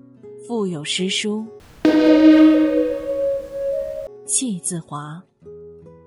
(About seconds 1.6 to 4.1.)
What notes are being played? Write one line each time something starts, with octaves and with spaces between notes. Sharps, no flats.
D#4 B4
D#5
C#5
C#5
B4
C#5
C#5
C#5
D#5